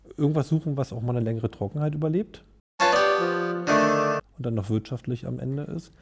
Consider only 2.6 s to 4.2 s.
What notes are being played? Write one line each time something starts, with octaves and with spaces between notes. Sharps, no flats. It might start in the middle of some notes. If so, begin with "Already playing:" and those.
C#4 F4 B4 A5
B3 G4 D5
F3
D3 D#3 A3 D4